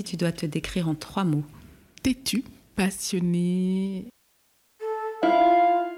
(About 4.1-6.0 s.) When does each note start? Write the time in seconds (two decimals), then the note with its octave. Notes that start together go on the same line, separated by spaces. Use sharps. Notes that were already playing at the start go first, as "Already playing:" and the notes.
4.81 A4
5.23 E4 F4 F5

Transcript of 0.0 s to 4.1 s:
tu dois te décrire en trois mots? Têtu, passionné,